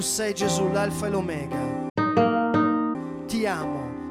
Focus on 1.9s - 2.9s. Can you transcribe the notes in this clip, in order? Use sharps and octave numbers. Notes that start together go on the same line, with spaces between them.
D#4
A#3
D#4